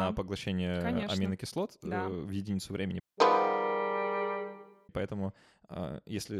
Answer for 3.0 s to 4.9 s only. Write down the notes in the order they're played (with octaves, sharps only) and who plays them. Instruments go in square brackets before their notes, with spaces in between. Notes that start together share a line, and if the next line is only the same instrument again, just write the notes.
[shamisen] D#3 F3 B3 [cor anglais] G3 [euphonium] G#4 [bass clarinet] A#4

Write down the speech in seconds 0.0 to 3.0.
на поглощение конечно. аминокислот э, Да. в единицу времени,